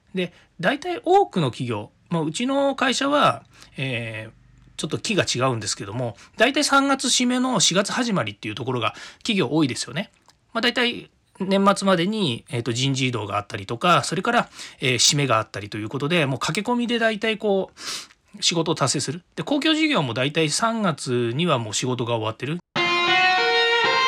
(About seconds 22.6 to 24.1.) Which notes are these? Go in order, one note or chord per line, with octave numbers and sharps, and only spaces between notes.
F4
F#4
A#4
C5